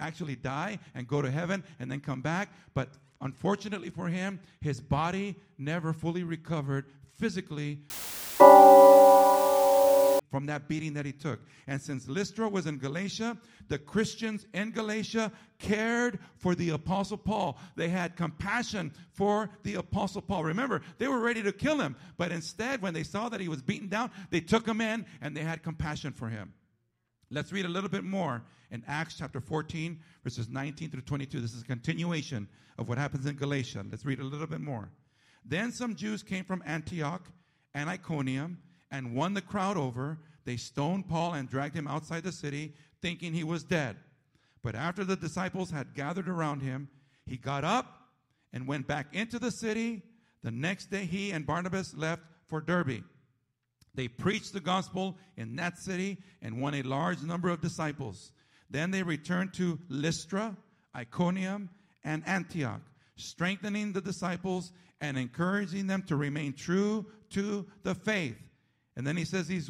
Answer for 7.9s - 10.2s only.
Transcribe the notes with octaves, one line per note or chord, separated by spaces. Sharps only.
G3 C#4 D4 B5